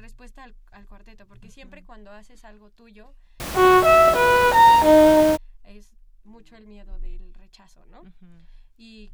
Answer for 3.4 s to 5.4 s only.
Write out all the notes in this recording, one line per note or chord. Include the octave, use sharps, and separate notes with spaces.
F#4
E5
B4
A#5
D#4